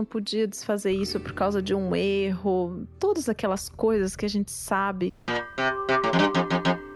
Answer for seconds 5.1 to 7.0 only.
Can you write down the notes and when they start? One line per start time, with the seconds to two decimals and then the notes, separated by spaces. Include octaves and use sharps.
5.28 A#2
5.58 C3
5.89 C3
6.04 A2
6.13 F2
6.19 G2
6.34 F2
6.50 F2
6.65 F2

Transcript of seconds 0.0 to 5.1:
podia desfazer isso por causa de um erro, todas aquelas coisas que a gente sabe